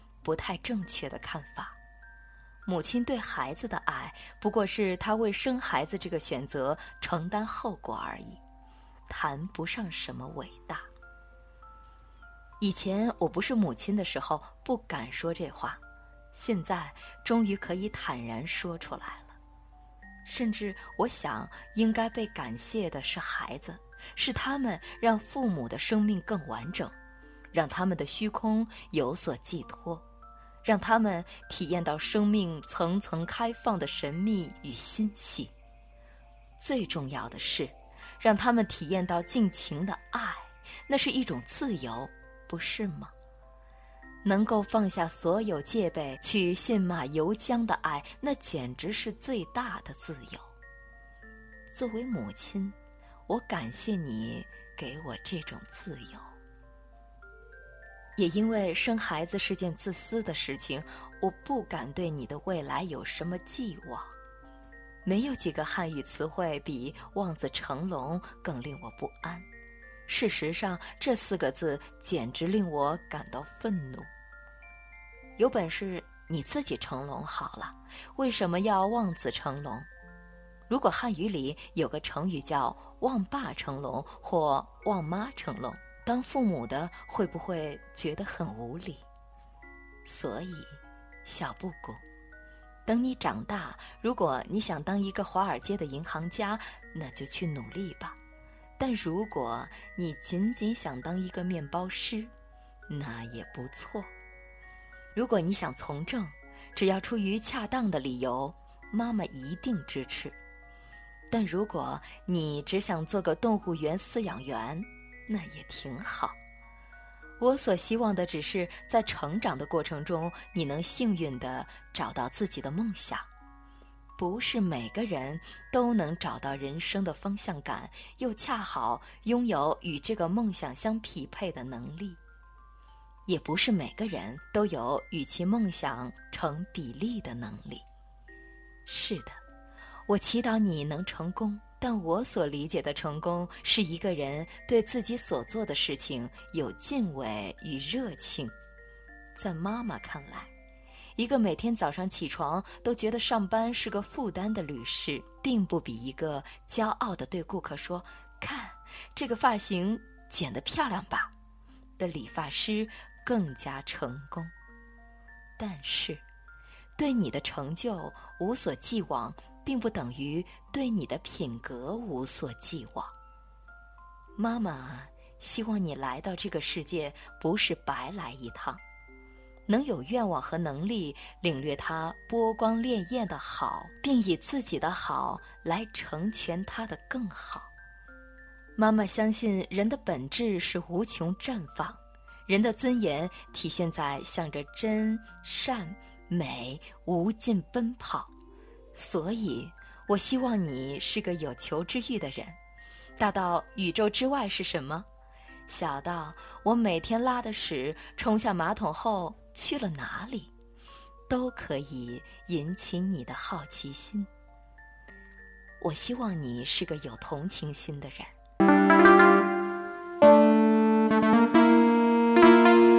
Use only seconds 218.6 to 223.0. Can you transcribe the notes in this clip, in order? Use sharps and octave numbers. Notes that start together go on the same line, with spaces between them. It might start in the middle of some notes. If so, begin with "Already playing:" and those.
Already playing: G3 E4
D4
E4
F4
G4
F4
A3 D4
A3
A3
A#3
A#3 E4
F4
A#3 E4
F4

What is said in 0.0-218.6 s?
不太正确的看法：母亲对孩子的爱，不过是她为生孩子这个选择承担后果而已，谈不上什么伟大。以前我不是母亲的时候，不敢说这话。现在终于可以坦然说出来了，甚至我想，应该被感谢的是孩子，是他们让父母的生命更完整，让他们的虚空有所寄托，让他们体验到生命层层开放的神秘与欣喜。最重要的是，让他们体验到尽情的爱，那是一种自由，不是吗？能够放下所有戒备去信马由缰的爱，那简直是最大的自由。作为母亲，我感谢你给我这种自由。也因为生孩子是件自私的事情，我不敢对你的未来有什么寄望。没有几个汉语词汇比“望子成龙”更令我不安。事实上，这四个字简直令我感到愤怒。有本事你自己成龙好了，为什么要望子成龙？如果汉语里有个成语叫“望爸成龙”或“望妈成龙”，当父母的会不会觉得很无理？所以，小布谷，等你长大，如果你想当一个华尔街的银行家，那就去努力吧。但如果你仅仅想当一个面包师，那也不错。如果你想从政，只要出于恰当的理由，妈妈一定支持。但如果你只想做个动物园饲养员，那也挺好。我所希望的只是在成长的过程中，你能幸运地找到自己的梦想。不是每个人都能找到人生的方向感，又恰好拥有与这个梦想相匹配的能力。也不是每个人都有与其梦想成比例的能力。是的，我祈祷你能成功。但我所理解的成功，是一个人对自己所做的事情有敬畏与热情。在妈妈看来，一个每天早上起床都觉得上班是个负担的女士，并不比一个骄傲地对顾客说“看这个发型剪得漂亮吧”的理发师更加成功。但是，对你的成就无所寄望。并不等于对你的品格无所寄望。妈妈希望你来到这个世界不是白来一趟，能有愿望和能力领略它波光潋滟的好，并以自己的好来成全它的更好。妈妈相信人的本质是无穷绽放，人的尊严体现在向着真善美无尽奔跑。所以，我希望你是个有求知欲的人，大到宇宙之外是什么，小到我每天拉的屎冲下马桶后去了哪里，都可以引起你的好奇心。我希望你是个有同情心的人，